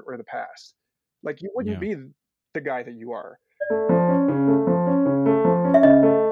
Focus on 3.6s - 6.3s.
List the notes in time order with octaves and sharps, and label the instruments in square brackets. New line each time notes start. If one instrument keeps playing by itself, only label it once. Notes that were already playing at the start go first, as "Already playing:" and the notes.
Already playing: [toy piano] D5
[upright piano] A3
F3
C#4
C#3
A3
F3
C#4
C#3
A3
F3
C#4
[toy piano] E5
[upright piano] C#3 [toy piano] D#5
[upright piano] A3